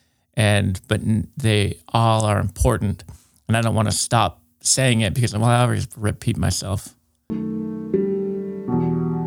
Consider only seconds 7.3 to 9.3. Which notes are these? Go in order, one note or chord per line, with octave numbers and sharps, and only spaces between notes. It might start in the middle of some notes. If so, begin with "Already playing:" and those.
Already playing: F#2 D#3 A3
G3
E2 B2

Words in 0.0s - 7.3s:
And, but they all are important. And I don't want to stop saying it because, well, I always repeat myself.